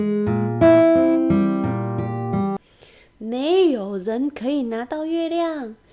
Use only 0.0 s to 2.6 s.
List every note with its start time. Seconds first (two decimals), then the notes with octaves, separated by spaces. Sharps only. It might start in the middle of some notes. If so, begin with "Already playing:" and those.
Already playing: G#3
0.27 A#2
0.61 E4
0.95 C4
1.30 G3
1.64 A#2
1.98 G4
2.33 G3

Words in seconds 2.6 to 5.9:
没有人可以拿到月亮，